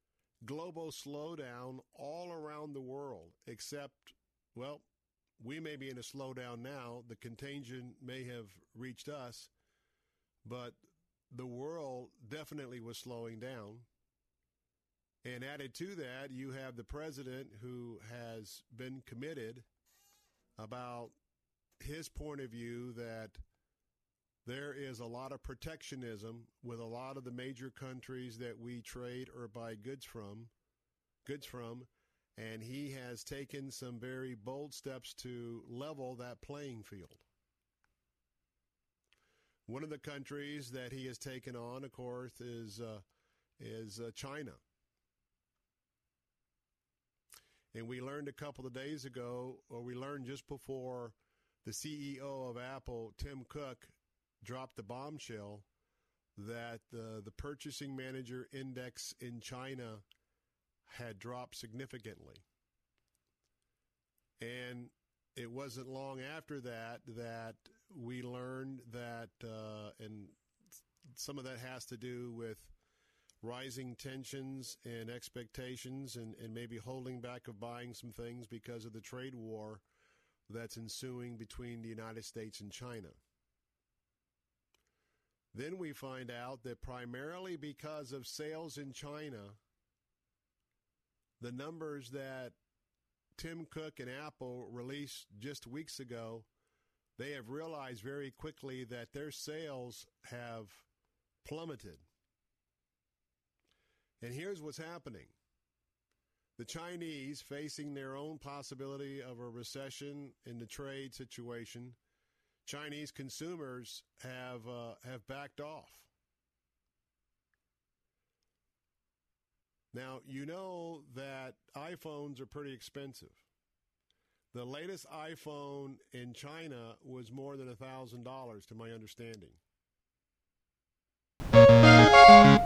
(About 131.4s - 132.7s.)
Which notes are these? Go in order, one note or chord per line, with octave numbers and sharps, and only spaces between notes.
A#2 C#5
A#2
D#4 F5
G#4
C#5 F5
G#3
C#3